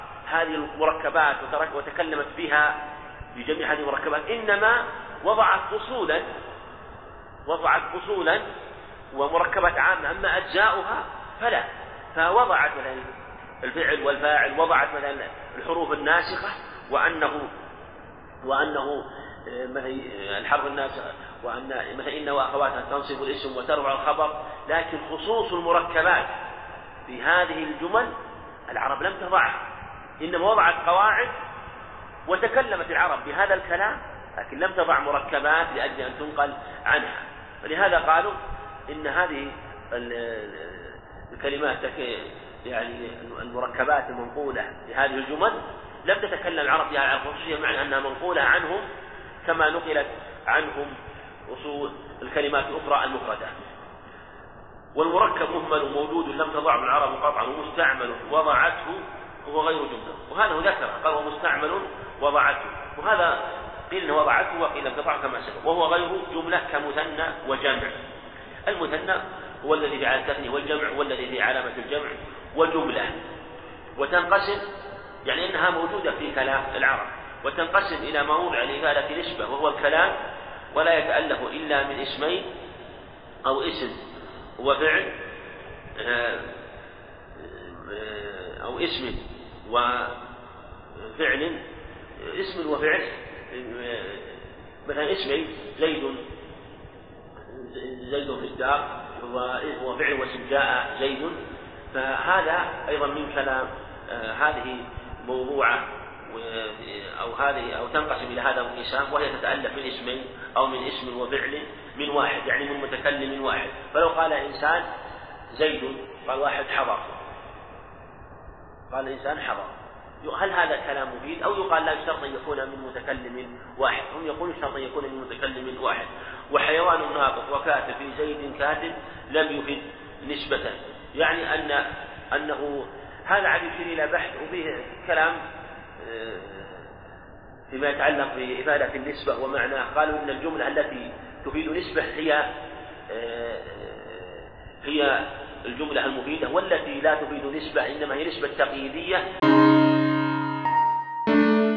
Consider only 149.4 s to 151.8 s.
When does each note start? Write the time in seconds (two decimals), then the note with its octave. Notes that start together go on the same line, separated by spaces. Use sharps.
149.42 C#3 D#4 C6
150.65 A#5
151.27 A3 D4